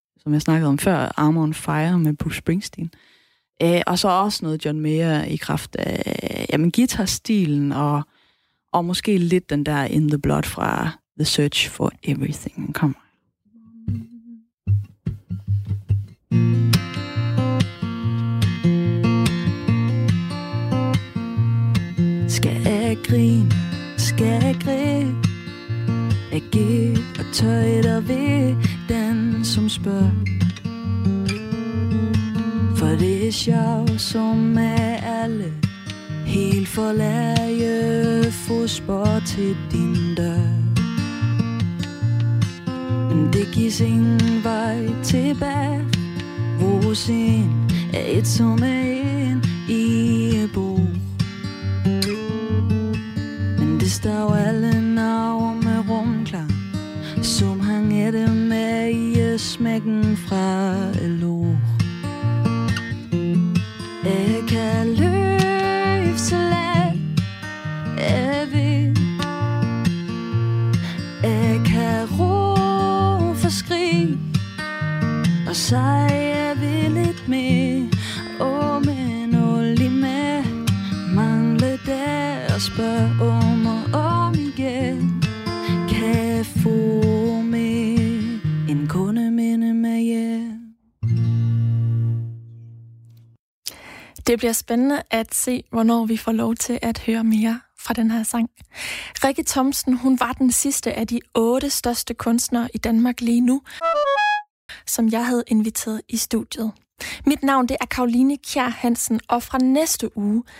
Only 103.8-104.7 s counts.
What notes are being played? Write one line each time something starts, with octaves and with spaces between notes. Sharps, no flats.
E5
D5
C#5
G#5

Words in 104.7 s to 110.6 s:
som jeg havde inviteret i studiet. Mit navn det er Karoline Kjær Hansen, og fra næste uge,